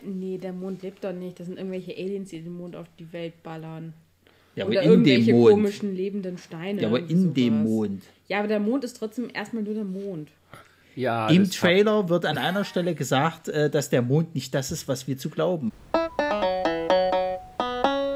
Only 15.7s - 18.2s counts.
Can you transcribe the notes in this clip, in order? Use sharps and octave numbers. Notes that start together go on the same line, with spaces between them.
E4
D4
G#3
F#3
E3
F#3
F#3
B3
C#4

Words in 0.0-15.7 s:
Nee, der Mond lebt doch nicht. Das sind irgendwelche Aliens, die den Mond auf die Welt ballern. Ja, aber Oder in dem irgendwelche Mond. komischen lebenden Steine. Ja, aber in dem sowas. Mond. Ja, aber der Mond ist trotzdem erstmal nur der Mond. Ja, Im Trailer wird an einer Stelle gesagt, äh, dass der Mond nicht das ist, was wir zu glauben.